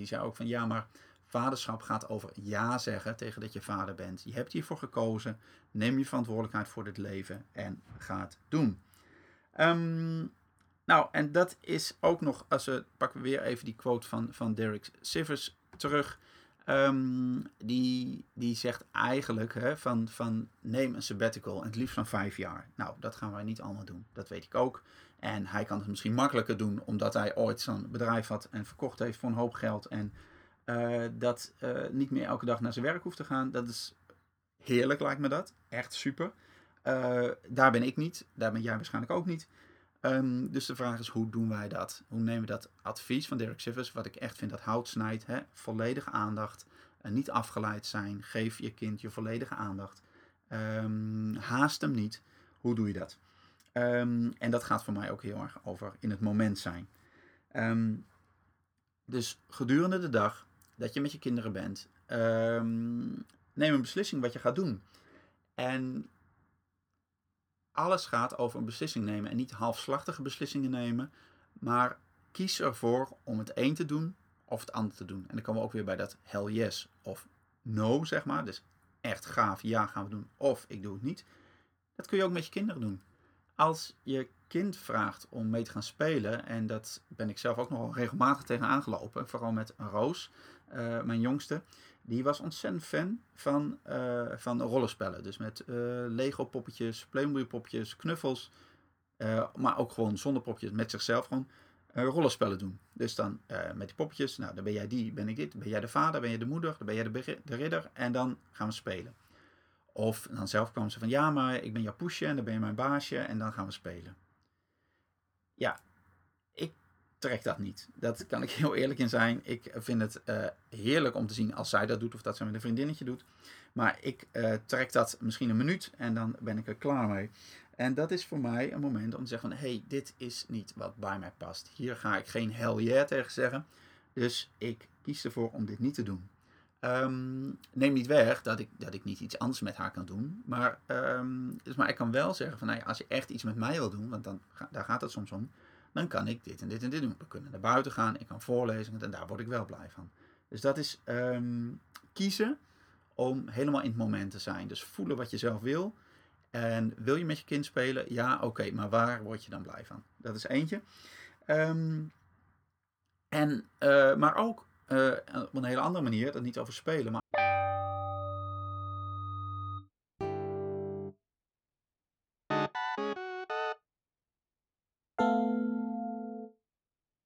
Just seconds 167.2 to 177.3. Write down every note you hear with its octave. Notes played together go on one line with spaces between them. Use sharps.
G2 D5 G5 D#6
G2 D3 G3 E4 G4
D3 G#3 D#4 F#4 D#5 A5
F#5 A5 B5
G#3 C#4 G#4
F#4
A4 D#5 F#5
A3 B3 A4 F5